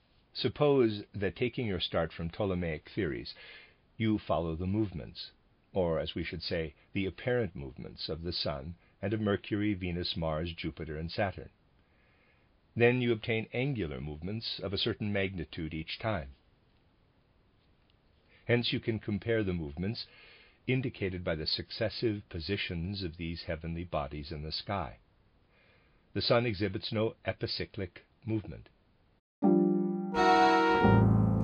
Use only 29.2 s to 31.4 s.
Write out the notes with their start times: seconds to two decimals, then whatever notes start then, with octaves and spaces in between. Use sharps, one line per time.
29.42 F3 G3 D4
30.15 E4 F#4 A#4
30.80 A1 F2 G3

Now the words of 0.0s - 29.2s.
Suppose that taking your start from Ptolemaic theories, you follow the movements, or as we should say, the apparent movements of the Sun and of Mercury, Venus, Mars, Jupiter, and Saturn. Then you obtain angular movements of a certain magnitude each time. Hence you can compare the movements indicated by the successive positions of these heavenly bodies in the sky. The Sun exhibits no epicyclic movement.